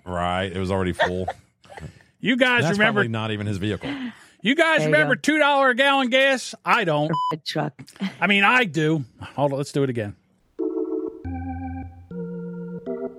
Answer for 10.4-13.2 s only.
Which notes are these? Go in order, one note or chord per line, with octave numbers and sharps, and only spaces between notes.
D#4 E4 F#4 A4
F2 C4 G5
F3 A#4
B3 G4 A#4 E5